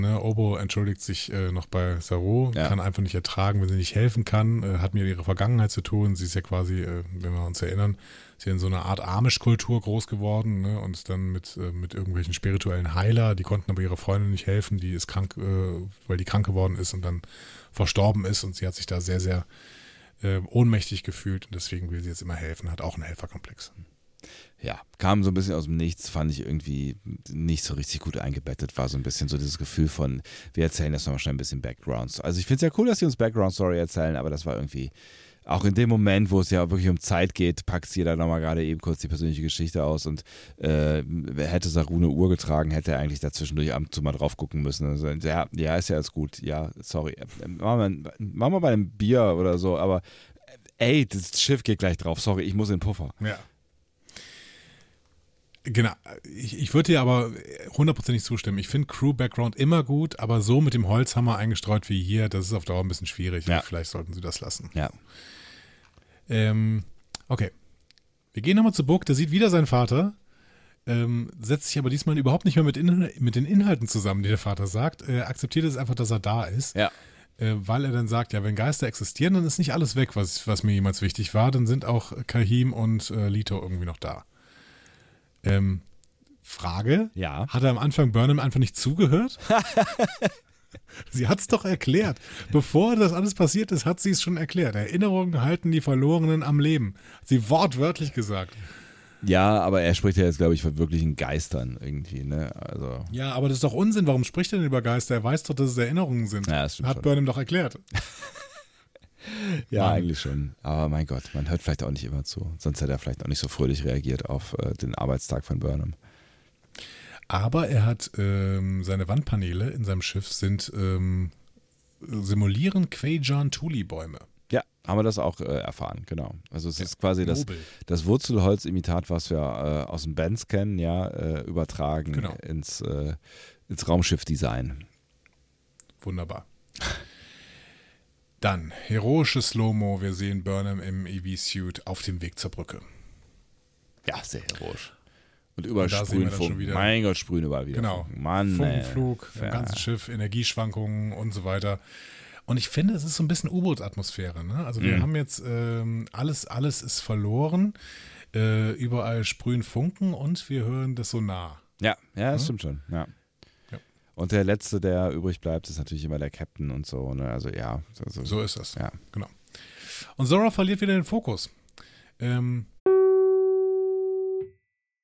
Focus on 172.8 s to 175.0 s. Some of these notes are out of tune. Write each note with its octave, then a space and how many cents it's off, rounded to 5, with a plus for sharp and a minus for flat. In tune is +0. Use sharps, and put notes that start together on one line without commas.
F#4 +45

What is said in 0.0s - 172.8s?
Ne? Obo entschuldigt sich äh, noch bei Saru, Ja. kann einfach nicht ertragen, wenn sie nicht helfen kann, äh, hat mit ihrer Vergangenheit zu tun. Sie ist ja quasi, äh, wenn wir uns erinnern, sie ist in so einer Art Amish-Kultur groß geworden ne? und dann mit, äh, mit irgendwelchen spirituellen Heiler, die konnten aber ihrer Freundin nicht helfen, die ist krank, äh, weil die krank geworden ist und dann verstorben ist und sie hat sich da sehr, sehr äh, ohnmächtig gefühlt und deswegen will sie jetzt immer helfen, hat auch einen Helferkomplex. Ja, kam so ein bisschen aus dem Nichts, fand ich irgendwie nicht so richtig gut eingebettet, war so ein bisschen so dieses Gefühl von, wir erzählen jetzt nochmal schnell ein bisschen Backgrounds. Also ich finde es ja cool, dass sie uns Background-Story erzählen, aber das war irgendwie, auch in dem Moment, wo es ja wirklich um Zeit geht, packt sie da nochmal gerade eben kurz die persönliche Geschichte aus und äh, hätte Saru eine Uhr getragen, hätte er eigentlich dazwischendurch ab und zu mal drauf gucken müssen. Also, ja, ja, ist ja jetzt gut, ja, sorry. Machen wir, bei einem Bier oder so, aber ey, das Schiff geht gleich drauf, sorry, ich muss in den Puffer. Ja. Genau, ich, ich würde dir aber hundertprozentig zustimmen. Ich finde Crew-Background immer gut, aber so mit dem Holzhammer eingestreut wie hier, das ist auf Dauer ein bisschen schwierig. Ja. Vielleicht sollten sie das lassen. Ja. Ähm, okay. Wir gehen nochmal zu Buck, der sieht wieder seinen Vater, ähm, setzt sich aber diesmal überhaupt nicht mehr mit, in, mit den Inhalten zusammen, die der Vater sagt. Er akzeptiert es einfach, dass er da ist. Ja. äh, weil er dann sagt, ja, wenn Geister existieren, dann ist nicht alles weg, was, was mir jemals wichtig war, dann sind auch Kahim und äh, Lito irgendwie noch da. Ähm, Frage, Ja. hat er am Anfang Burnham einfach nicht zugehört? sie hat es doch erklärt. Bevor das alles passiert ist, hat sie es schon erklärt. Erinnerungen halten die Verlorenen am Leben. Hat sie wortwörtlich gesagt. Ja, aber er spricht ja jetzt, glaube ich, von wirklichen Geistern irgendwie, ne? Also. Ja, aber das ist doch Unsinn. Warum spricht er denn über Geister? Er weiß doch, dass es Erinnerungen sind. Ja, das hat schon. Burnham doch erklärt. Ja, Mann. eigentlich schon. Aber mein Gott, man hört vielleicht auch nicht immer zu. Sonst hätte er vielleicht auch nicht so fröhlich reagiert auf äh, den Arbeitstag von Burnham. Aber er hat ähm, seine Wandpaneele in seinem Schiff sind ähm, simulieren Quajan Tuli Bäume. Ja, haben wir das auch äh, erfahren, genau. Also es ist quasi das, Nobel. das Wurzelholzimitat, was wir äh, aus den Bands kennen, ja, äh, übertragen Genau. ins, äh, ins Raumschiff-Design. Wunderbar. Dann heroisches Slow-Mo. Wir sehen Burnham im EV-Suit auf dem Weg zur Brücke. Ja, sehr heroisch. Und überall sprühen Funken. wieder- Mein Gott, sprühen überall wieder. Genau. Funken. Mann, Funkenflug ey. im ganzen Schiff, Energieschwankungen und so weiter. Und ich finde, es ist so ein bisschen U-Boot-Atmosphäre. Ne? Also wir Mhm. haben jetzt ähm, alles, alles ist verloren. Äh, überall sprühen Funken und wir hören das Sonar. Ja, ja, das stimmt schon. Ja. Ja. Und der letzte, der übrig bleibt, ist natürlich immer der Captain und so. Ne? Also ja, also, So ist das. Ja. Genau. Und Zora verliert wieder den Fokus. Ähm,